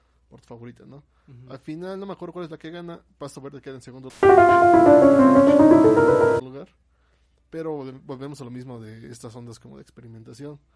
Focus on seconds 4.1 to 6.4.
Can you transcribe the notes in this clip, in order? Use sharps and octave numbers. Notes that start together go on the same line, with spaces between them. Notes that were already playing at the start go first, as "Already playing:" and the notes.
G4
F#4
F4
F4
F4
E4
D4
C#4
C4
C#4
D4
D#4
E4
A4
A#4
B4
A#4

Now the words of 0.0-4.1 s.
por tu favorita, ¿no? Al final, no me acuerdo cuál es la que gana, Pasto Verde queda en segundo